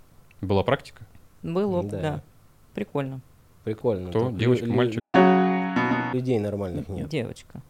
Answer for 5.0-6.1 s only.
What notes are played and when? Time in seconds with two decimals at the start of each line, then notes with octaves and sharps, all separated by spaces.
5.14 C#3 F#3 C#4 F#4 C#5
5.76 B2
5.91 B2